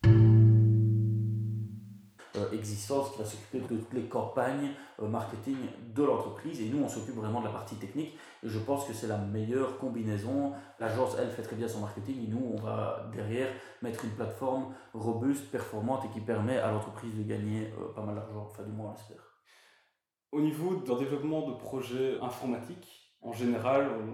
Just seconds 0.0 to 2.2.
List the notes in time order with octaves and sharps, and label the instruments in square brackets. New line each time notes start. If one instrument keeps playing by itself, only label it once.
[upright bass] A2 G3